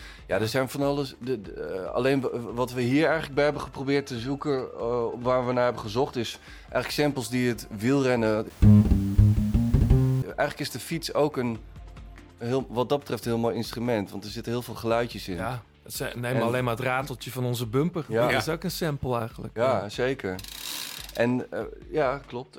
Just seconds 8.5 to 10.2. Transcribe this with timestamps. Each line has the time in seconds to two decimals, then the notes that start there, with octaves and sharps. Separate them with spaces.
8.62 G#2
8.85 F2
8.91 G2
9.18 G#2
9.37 G#2
9.54 A#2
9.74 C3
9.81 A#2
9.90 C3